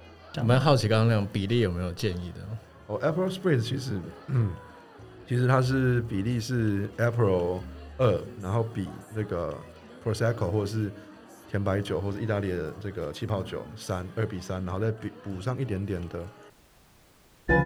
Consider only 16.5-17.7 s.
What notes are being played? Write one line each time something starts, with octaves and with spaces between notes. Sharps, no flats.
D2 C#3 F3 F4 B4 G#5 A6